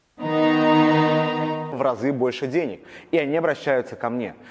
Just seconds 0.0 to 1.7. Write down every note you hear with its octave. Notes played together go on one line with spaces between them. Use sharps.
D#3 B3 D#4 A#5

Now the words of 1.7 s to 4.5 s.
в разы больше денег. И они обращаются ко мне.